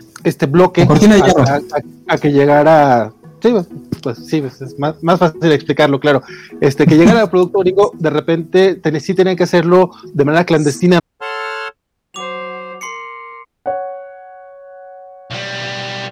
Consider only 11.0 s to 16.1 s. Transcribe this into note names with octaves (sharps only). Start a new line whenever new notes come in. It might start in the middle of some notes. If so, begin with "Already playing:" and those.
A4 C#5 F#5 A5 C6 F6
F#3 C5 D6 F7
A#4 C6 C7 C#7
C#5 F#5
B1 G3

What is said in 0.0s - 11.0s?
este bloque a, que llegara Sí, pues sí, pues, es más, más, fácil explicarlo, claro. Este, que llegara el producto único, de repente sí tenían que hacerlo de manera clandestina,